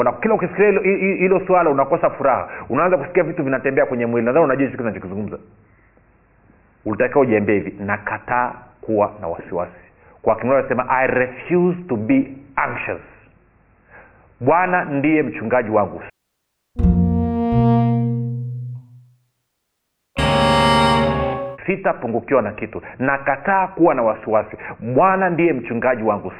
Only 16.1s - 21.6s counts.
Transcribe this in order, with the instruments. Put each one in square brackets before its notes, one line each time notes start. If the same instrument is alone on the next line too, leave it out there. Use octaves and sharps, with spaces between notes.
[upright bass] F2 F3 [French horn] A#3
[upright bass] B2
[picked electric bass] D2 G#2 [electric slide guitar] C3 G#3 C4 [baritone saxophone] A#3 [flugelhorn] C#5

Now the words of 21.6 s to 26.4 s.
Sitapungukiwa na kitu. Nakataa kuwa na wasiwasi. Bwana ndiye mchungaji wangu.